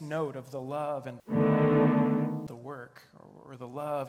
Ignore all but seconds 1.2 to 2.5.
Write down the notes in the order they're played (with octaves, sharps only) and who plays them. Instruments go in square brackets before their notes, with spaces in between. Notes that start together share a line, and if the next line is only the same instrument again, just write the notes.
[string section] D3 D#3 A3 B3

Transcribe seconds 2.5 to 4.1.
the work, or the love